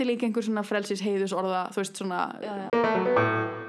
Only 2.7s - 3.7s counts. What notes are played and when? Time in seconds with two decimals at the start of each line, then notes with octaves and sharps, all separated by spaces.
2.73 A#3
2.84 A3
2.95 F#3
3.06 B3
3.16 A2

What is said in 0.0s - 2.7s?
er líka einhver svona frelsis heiðurs orða þú veist svona Já, já.